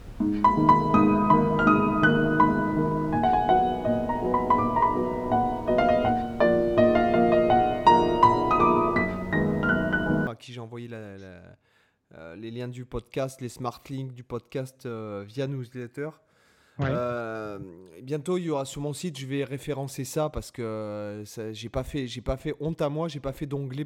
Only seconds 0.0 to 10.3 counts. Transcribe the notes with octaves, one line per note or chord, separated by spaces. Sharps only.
G#2
B5
D#3 A#3
B5
G#2 D#6
D#3 A#3 B5
F6
G#2 D#6
D#3 A#3 F#6
G#2 B5
D#3 A#3
A#2 G#5
F#5
G#5
F#3 B3 F#5
A#2 D#5
A#5
F#3 B3
B5
B5
A#2 D6
A#5
B5
F#3 B3
A#2 F#5
F#3 B3 D#5
F5
D#5
A#2 F#5
F3 A#3 D5
A#2 D#5
F5
F3 A#3 F5
D#5
A#2 F#5
F3 A#3 A#5
A#2 B5
D#6
F3 A#3 D6
F#2 B6
D#3 G#3 B3 A#6
F6
F#2 F#6
F#6
D#3 G#3 B3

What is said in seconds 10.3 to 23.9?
à qui j'ai envoyé les liens du podcast, les smart links du podcast via newsletter. Euh, bientôt, il y aura sur mon site, je vais référencer ça parce que euh, j'ai pas fait, j'ai pas fait honte à moi, j'ai pas fait d'onglet